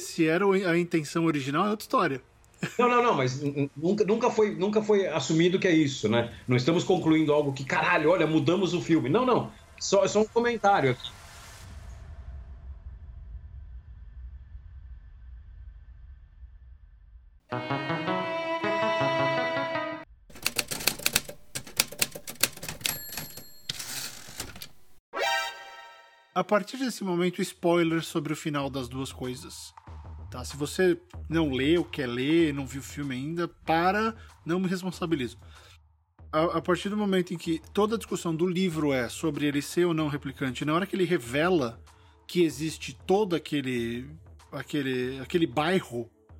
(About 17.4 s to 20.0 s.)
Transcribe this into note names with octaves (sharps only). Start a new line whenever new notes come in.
B2 D#4
C#3
E3
F#3 E4
G#3 E4
A3
C#3
C#3
B3
C#4
D#4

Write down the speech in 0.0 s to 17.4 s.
Se era a intenção original, é outra história. Não, não, não, mas nunca, nunca, foi, nunca foi assumido que é isso, né? Não estamos concluindo algo que, caralho, olha, mudamos o filme. Não, não. Só, só um comentário aqui.